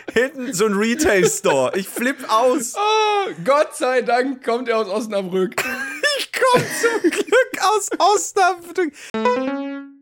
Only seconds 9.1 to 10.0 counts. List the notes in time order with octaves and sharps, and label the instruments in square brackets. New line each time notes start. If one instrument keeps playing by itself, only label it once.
[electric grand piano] A3
B4
C4
C#4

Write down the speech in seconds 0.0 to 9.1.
hinten so ein Retail-Store. Ich flipp aus. Oh, Gott sei Dank kommt er aus Osnabrück. Ich komme zum Glück aus Osnabrück.